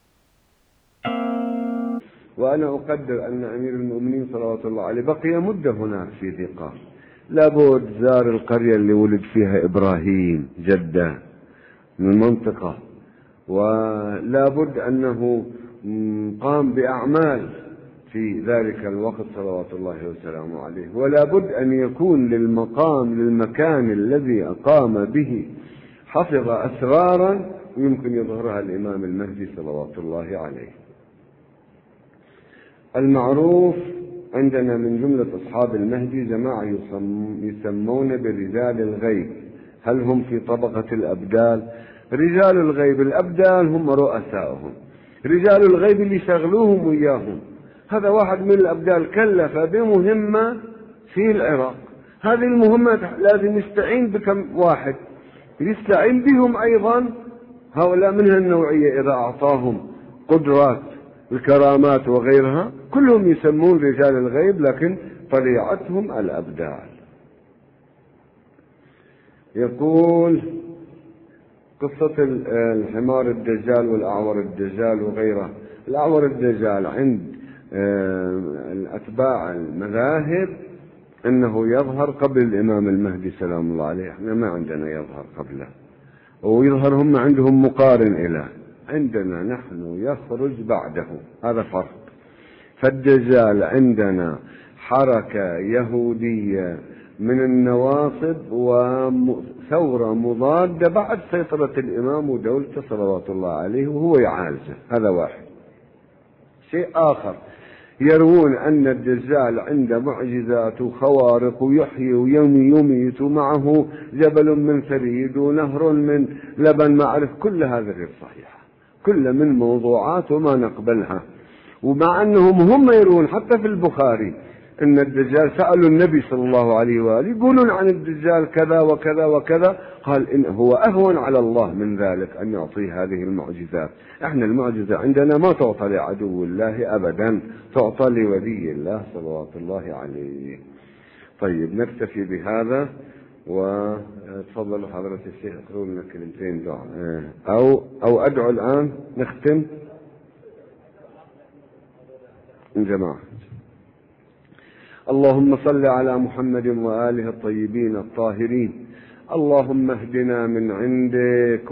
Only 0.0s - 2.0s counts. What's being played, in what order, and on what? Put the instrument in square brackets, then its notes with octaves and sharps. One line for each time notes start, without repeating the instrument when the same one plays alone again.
[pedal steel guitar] A#3 C4 E5 F5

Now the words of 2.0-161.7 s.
وأنا أقدر أن أمير المؤمنين صلوات الله عليه بقي مدة هناك في ثقة. لابد زار القرية اللي ولد فيها إبراهيم جدة من المنطقة ولابد أنه قام بأعمال. في ذلك الوقت صلوات الله وسلامه عليه. ولا بد أن يكون للمقام للمكان الذي أقام به حفظ أسرارا يمكن يظهرها الإمام المهدي صلوات الله عليه. المعروف عندنا من جملة أصحاب المهدي جماعة يسمون برجال الغيب. هل هم في طبقة الأبدال؟ رجال الغيب الأبدال هم رؤساؤهم. رجال الغيب اللي شغلوهم وياهم. هذا واحد من الأبدال كلف بمهمة في العراق. هذه المهمة لازم يستعين بكم واحد. يستعين بهم أيضا هؤلاء من هالنوعية إذا أعطاهم قدرات الكرامات وغيرها. كلهم يسمون رجال الغيب لكن طليعتهم الأبدال. يقول قصة الحمار الدجال والأعور الدجال وغيره الأعور الدجال عند أتباع المذاهب أنه يظهر قبل الإمام المهدي سلام الله عليه. إحنا ما عندنا يظهر قبله. ويظهر هم عندهم مقارن إله عندنا نحن يخرج بعده. هذا فرق. فالدجال عندنا حركة يهودية من النواصب وثورة مضادة بعد سيطرة الإمام ودولته صلوات الله عليه وهو يعالجه. هذا واحد. شيء آخر. يروون أن الدجال عنده معجزات وخوارق ويحيي ويومي يميت ومعه جبل من ثريد ونهر من لبن. ما أعرف كل هذا غير صحيحة كل من موضوعات وما نقبلها. ومع أنهم هم يروون حتى في البخاري أن الدجال سألوا النبي صلى الله عليه وآله يقولون عن الدجال كذا وكذا وكذا قال إن هو أهون على الله من ذلك أن يعطيه هذه المعجزات إحنا المعجزة عندنا ما تعطى لعدو الله ابدا تعطى لولي الله صلوات الله عليه. طيب نكتفي بهذا وتفضل حضرة الشيخ اقروا لنا كلمتين دعاء. أو أو أدعو الآن نختم. جماعة. اللهم صل على محمد وآله الطيبين الطاهرين. اللهم اهدنا من عندك